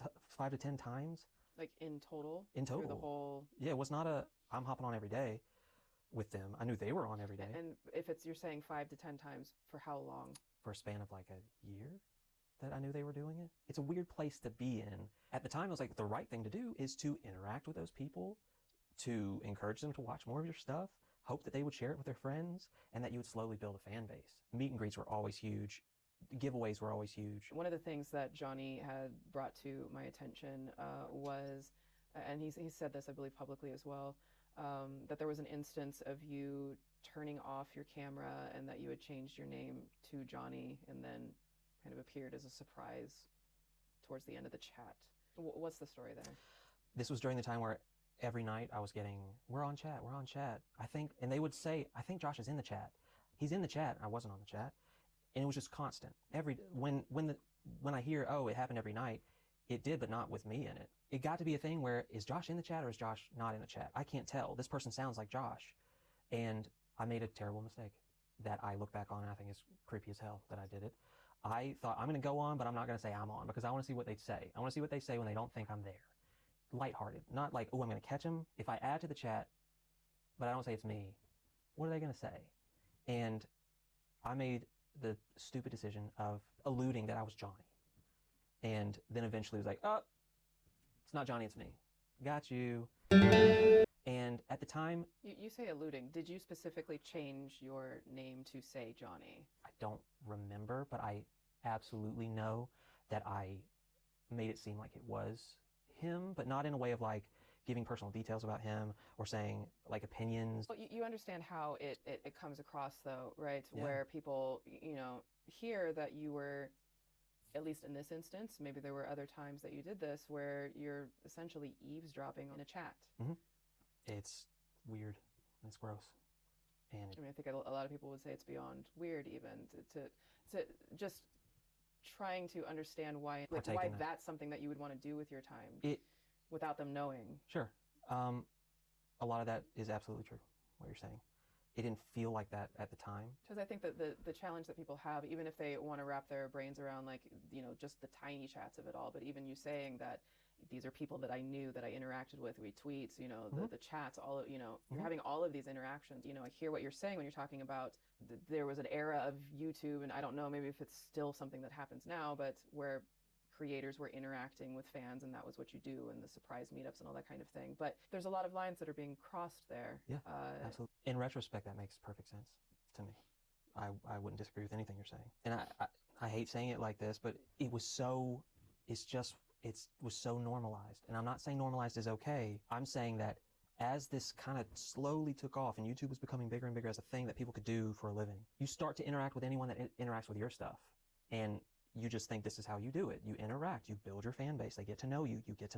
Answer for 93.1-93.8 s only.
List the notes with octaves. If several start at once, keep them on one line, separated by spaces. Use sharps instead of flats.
G3
A2
A3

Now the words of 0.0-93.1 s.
five to ten times. Like in total? In total. The whole. Yeah, it was not a I'm hopping on every day with them. I knew they were on every day And if it's you're saying five to ten times for how long? for a span of like a year. that I knew they were doing it. It's a weird place to be in. At the time, I was like, the right thing to do is to interact with those people, to encourage them to watch more of your stuff, hope that they would share it with their friends, and that you would slowly build a fan base. Meet and greets were always huge. Giveaways were always huge. One of the things that Johnny had brought to my attention uh, was, and he's, he said this, I believe, publicly as well, um, that there was an instance of you turning off your camera and that you had changed your name to Johnny and then kind of appeared as a surprise towards the end of the chat. W- what's the story there? This was during the time where every night I was getting, we're on chat, we're on chat. I think, and they would say, I think Josh is in the chat. He's in the chat. I wasn't on the chat. And it was just constant. Every, when, when the, when I hear, oh, it happened every night, it did, but not with me in it. It got to be a thing where is Josh in the chat or is Josh not in the chat? I can't tell. This person sounds like Josh. And I made a terrible mistake that I look back on and I think is creepy as hell that I did it. I thought I'm going to go on, but I'm not going to say I'm on because I want to see what they say. I want to see what they say when they don't think I'm there. Lighthearted, not like, oh, I'm going to catch him. If I add to the chat, but I don't say it's me, what are they going to say? And I made the stupid decision of alluding that I was Johnny. And then eventually was like, oh, it's not Johnny, it's me. Got you.